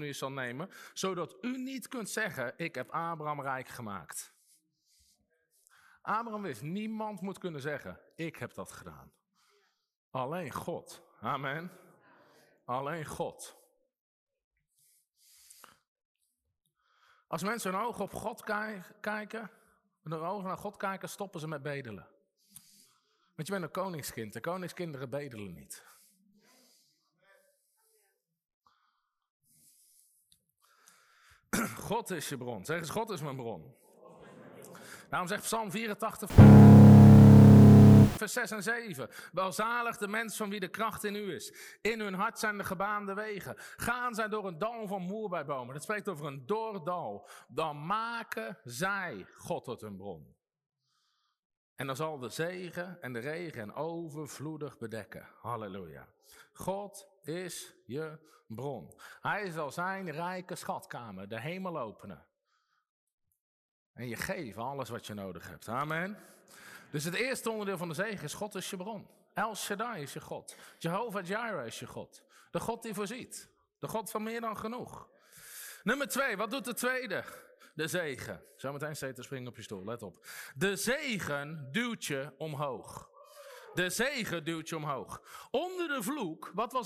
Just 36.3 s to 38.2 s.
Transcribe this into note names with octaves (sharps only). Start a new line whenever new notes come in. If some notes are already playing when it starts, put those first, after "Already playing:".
G#2 C#3 G#3